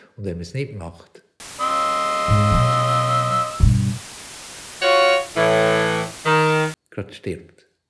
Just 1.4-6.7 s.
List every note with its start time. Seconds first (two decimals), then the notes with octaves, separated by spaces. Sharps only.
1.61 D#5 C6 E6
2.28 G#2
2.51 B2 F#3
3.60 G2 B2
4.82 F4 F#4 C#5
5.37 A2 E3
6.26 D#3